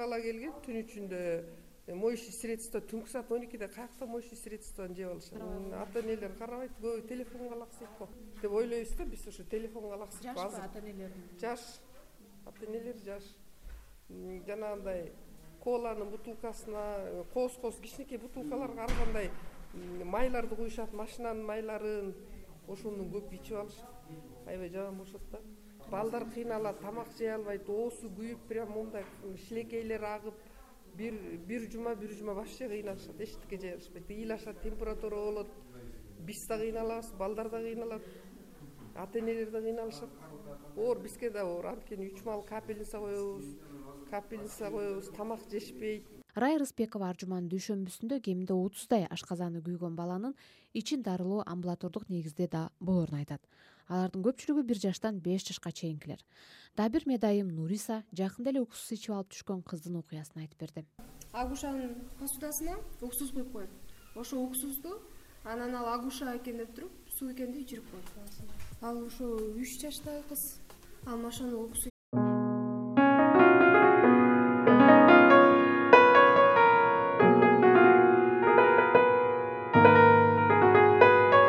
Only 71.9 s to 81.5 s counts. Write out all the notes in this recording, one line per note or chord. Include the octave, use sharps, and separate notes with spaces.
B2 G#3
C#4
D#4
F#4
F4
F4
G#4
F#4
B3
B2 G#3 B3
C#4
D#4
F4
C#5
B4
C#5
C#5
A#4
B2 F#3 A#3 G#4
G#4
F#4
F4
F#4
A#4
G#4
B4
A#4
B4
B4
G#2 D#3 A#3 A#4
B4
A#4
A#4
G#4
F#4
G#4
B4
C#5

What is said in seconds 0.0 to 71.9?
бала келген түн ичинде э, моющий средство түнкү саат он экиде каякта моющий средствону жеп алышат. Ата энелер карабайт көбү телефонго алаксыйт го. Деп ойлойбуз да биз ошо телефонго алаксыйп жашпы ата энелер жаш. Ата энелер жаш жанагындай коланын бутылкасына кооз кооз кичинекей бутылкаларга ар кандай майларды куюшат машинанын майларын ошону көп ичип алышып аябай жаман болушат да. Балдар кыйналат тамак жей албайт оозу күйүп прям моундай шилекейлери агып бир бир жума бир жума вообще кыйналышат эчтеке жей алышпайт ыйлашат температура болот биз да кыйналабыз балдар да кыйналат ата энелер да кыйналышат. Оор бизге да оор анткени үч маал капельница коебуз капельница коебуз тамак жешпейт. Рая рыспекова ар жуманын дүйшөмбүсүндө кеминде отуздай ашказаны күйгөн баланын ичин дарылоо амбулатордук негизде да болоорун айтат. Алардын көпчүлүгү бир жаштан беш жашка чейинкилер. Дагы бир медайым нуриса жакында эле уксус ичип алып түшкөн кыздын окуясын айтып берди. Агушанын посудасына уксус куюп коет ошол уксусту анан ал агуша экен деп туруп суу экенди ичирип коет ал ошо үч жаштагы кыз ал ошону уксус